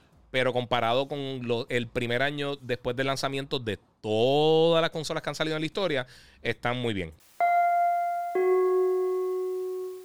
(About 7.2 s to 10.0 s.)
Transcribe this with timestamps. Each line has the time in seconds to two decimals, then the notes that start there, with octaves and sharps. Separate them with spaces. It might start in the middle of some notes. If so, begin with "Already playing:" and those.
7.40 F5
8.35 F#4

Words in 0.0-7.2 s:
Pero comparado con el primer año después del lanzamiento de todas las consolas que han salido en la historia, están muy bien.